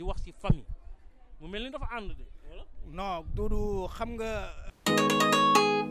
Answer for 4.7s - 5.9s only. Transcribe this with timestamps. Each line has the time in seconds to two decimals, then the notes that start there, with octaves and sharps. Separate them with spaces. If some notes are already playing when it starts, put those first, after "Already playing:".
4.86 D#3 G#3 B3 D#5
4.97 C#5
5.10 C#5
5.20 D#5
5.32 C#5
5.55 G#4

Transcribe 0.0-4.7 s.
wax ci famille. Mu mel ni dafa ànd de non Doudou xam nga